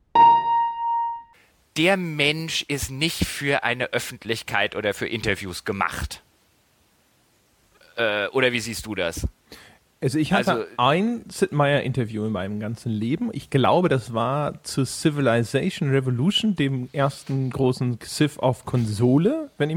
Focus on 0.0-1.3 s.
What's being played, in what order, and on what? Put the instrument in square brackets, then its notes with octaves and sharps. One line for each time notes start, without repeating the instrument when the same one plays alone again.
[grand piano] A#5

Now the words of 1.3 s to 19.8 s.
der Mensch ist nicht für eine Öffentlichkeit oder für Interviews gemacht. Äh, oder wie siehst du das? Also ich hatte also, ein Sid Meier Interview in meinem ganzen Leben. Ich glaube, das war zu Civilization Revolution, dem ersten großen Civ auf Konsole, wenn ich